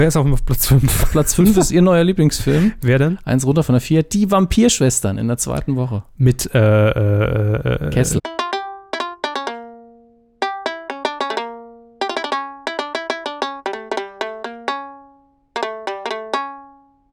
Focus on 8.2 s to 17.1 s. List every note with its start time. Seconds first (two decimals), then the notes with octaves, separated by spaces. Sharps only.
8.25 E4
8.39 F4
8.53 G4
8.93 E4
9.00 F4
9.24 D4
9.35 C#4
9.47 A#3
10.42 G4
10.66 E4
10.90 C#4
11.05 D4
11.21 C#4
11.30 A3
11.37 A#3
12.01 G4
12.09 F4
12.17 E4
12.24 D4
12.32 C#4
12.67 E4
12.79 D4
12.95 E4
13.10 E4
13.26 D4
13.42 C#4
13.66 G3
13.73 A3
13.91 A3
13.97 G3
14.21 A3
14.44 A#3
14.68 C#4
15.56 A#3
15.63 A3
15.87 G3
16.06 A#3
16.11 A3
16.33 C#4